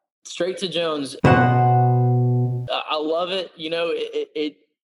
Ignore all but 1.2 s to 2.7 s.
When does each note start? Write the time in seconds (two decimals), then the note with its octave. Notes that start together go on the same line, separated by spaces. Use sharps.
1.25 B2 C5 F#5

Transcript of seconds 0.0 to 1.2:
Straight to jones.